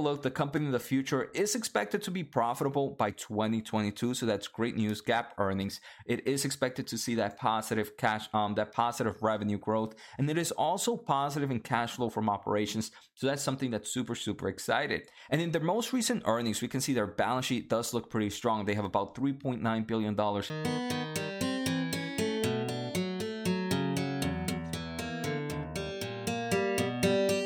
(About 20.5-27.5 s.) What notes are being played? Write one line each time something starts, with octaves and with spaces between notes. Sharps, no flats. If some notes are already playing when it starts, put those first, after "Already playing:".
Already playing: D#3
B3
D#3
G3
C4
E3
C#4
A3
B2
D4
F#3
A3
F#3
C#3
F#3
E2
E2
E3
A#3
D3
D#2
G3
A#2
A#3
G3
B2
G3
G4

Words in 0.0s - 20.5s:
look, the company in the future is expected to be profitable by 2022. So that's great news. GAAP earnings. It is expected to see that positive positive cash, um, that positive revenue growth, and it is also positive in cash flow from operations. So that's something that's super, super excited. And in their most recent earnings, we can see their balance sheet does look pretty strong. They have about 3.9 billion dollars